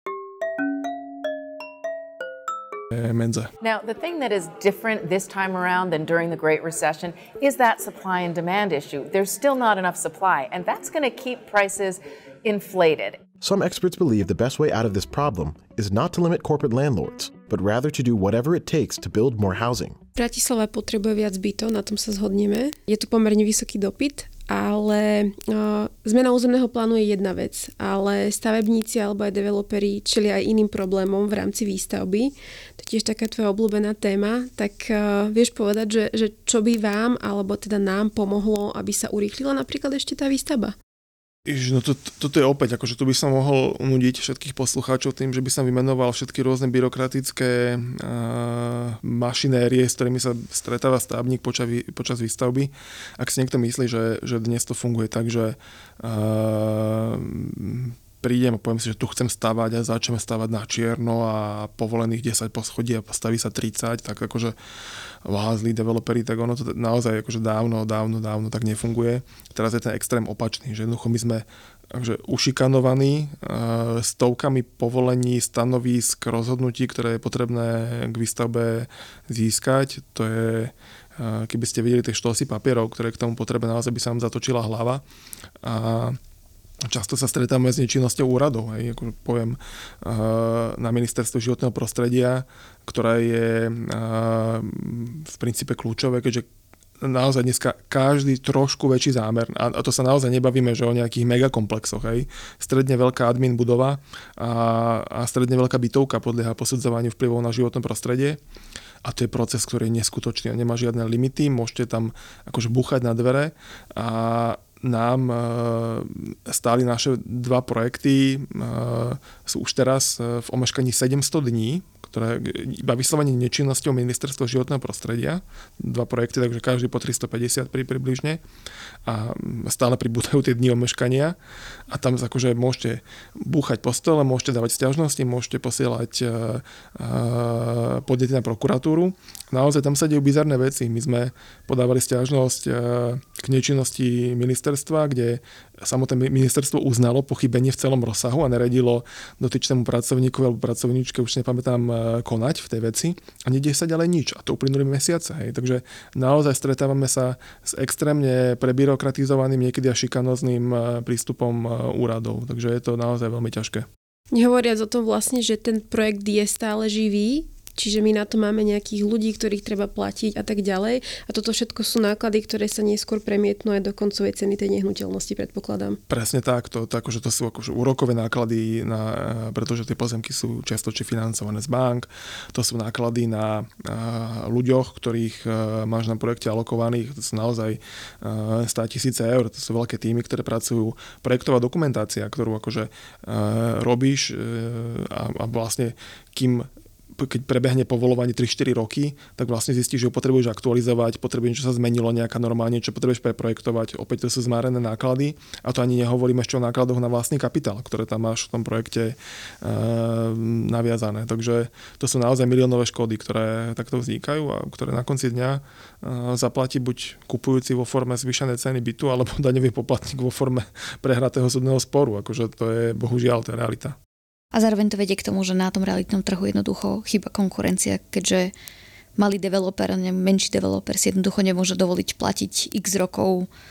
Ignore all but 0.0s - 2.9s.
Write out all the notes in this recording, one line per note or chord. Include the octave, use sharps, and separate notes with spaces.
G4
E5
C#4
F5
D#5
B5
E5
C5
E6
G#4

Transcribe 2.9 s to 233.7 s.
Menze. Now, the thing that is different this time around than during the Great Recession is that supply and demand issue. There's still not enough supply, and that's going to keep prices inflated. Some experts believe the best way out of this problem is not to limit corporate landlords, but rather to do whatever it takes to build more housing. Bratislava potrebuje viac bytov, na tom sa zhodneme. Je tu pomerne vysoký dopyt ale uh, zmena územného plánu je jedna vec, ale stavebníci alebo aj developeri čelia aj iným problémom v rámci výstavby. To je tiež taká tvoja obľúbená téma, tak uh, vieš povedať, že, že čo by vám alebo teda nám pomohlo, aby sa urýchlila napríklad ešte tá výstavba? Ježiš, no to, to, toto je opäť, akože tu by som mohol unudiť všetkých poslucháčov tým, že by som vymenoval všetky rôzne byrokratické uh, mašinérie, s ktorými sa stretáva stavník počas, počas výstavby. Ak si niekto myslí, že, že dnes to funguje tak, že uh, prídem a poviem si, že tu chcem stavať a začneme stavať na čierno a povolených 10 poschodí a postaví sa 30, tak akože wow, developeri, tak ono to naozaj akože dávno, dávno, dávno tak nefunguje. Teraz je ten extrém opačný, že jednoducho my sme akože ušikanovaní uh, stovkami povolení, stanovísk, rozhodnutí, ktoré je potrebné k výstavbe získať. To je uh, keby ste videli tie štosy papierov, ktoré k tomu potrebné, naozaj by sa vám zatočila hlava. A Často sa stretávame s nečinnosťou úradov, hej, ako poviem, na ministerstve životného prostredia, ktorá je v princípe kľúčové, keďže naozaj dneska každý trošku väčší zámer, a, to sa naozaj nebavíme, že o nejakých megakomplexoch, hej. Stredne veľká admin budova a, a stredne veľká bytovka podlieha posudzovaniu vplyvov na životné prostredie a to je proces, ktorý je neskutočný a nemá žiadne limity, môžete tam akože buchať na dvere a nám e, stáli naše dva projekty, e, sú už teraz e, v omeškaní 700 dní, ktoré iba vyslovene nečinnosťou ministerstva životného prostredia. Dva projekty, takže každý po 350 pri približne a stále pribúdajú tie dni omeškania a tam akože môžete búchať po stole, môžete dávať stiažnosti, môžete posielať podnety na prokuratúru. Naozaj tam sa dejú bizarné veci. My sme podávali stiažnosť k nečinnosti ministerstva, kde samotné ministerstvo uznalo pochybenie v celom rozsahu a naredilo dotyčnému pracovníku alebo pracovníčke, už nepamätám, e, konať v tej veci a nedie sa ďalej nič. A to uplynuli mesiace. Hej. Takže naozaj stretávame sa s extrémne prebyrokratizovaným, niekedy až šikanozným e, prístupom e, úradov. Takže je to naozaj veľmi ťažké. Nehovoriac o tom vlastne, že ten projekt je stále živý, čiže my na to máme nejakých ľudí, ktorých treba platiť a tak ďalej. A toto všetko sú náklady, ktoré sa neskôr premietnú aj do koncovej ceny tej nehnuteľnosti, predpokladám. Presne tak, to, to, akože to sú akože úrokové náklady, na, pretože tie pozemky sú často financované z bank, to sú náklady na a, ľuďoch, ktorých a, máš na projekte alokovaných, to sú naozaj a, 100 tisíce eur, to sú veľké týmy, ktoré pracujú, projektová dokumentácia, ktorú akože robíš a, a vlastne kým keď prebehne povolovanie 3-4 roky, tak vlastne zistíš, že ho potrebuješ aktualizovať, potrebuješ, čo sa zmenilo nejaká normálne, čo potrebuješ preprojektovať. Opäť to sú zmárené náklady a to ani nehovorím ešte o nákladoch na vlastný kapitál, ktoré tam máš v tom projekte e, naviazané. Takže to sú naozaj miliónové škody, ktoré takto vznikajú a ktoré na konci dňa e, zaplatí buď kupujúci vo forme zvýšenej ceny bytu alebo daňový poplatník vo forme prehratého súdneho sporu. Akože to je bohužiaľ, je realita. A zároveň to vedie k tomu, že na tom realitnom trhu jednoducho chyba konkurencia, keďže malý developer, menší developer si jednoducho nemôže dovoliť platiť x rokov